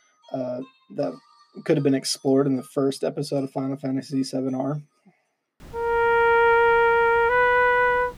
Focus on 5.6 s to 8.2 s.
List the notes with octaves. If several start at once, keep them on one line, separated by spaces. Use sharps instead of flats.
A#4
B4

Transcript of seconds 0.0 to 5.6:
uh, that could have been explored in the first episode of Final Fantasy VII R.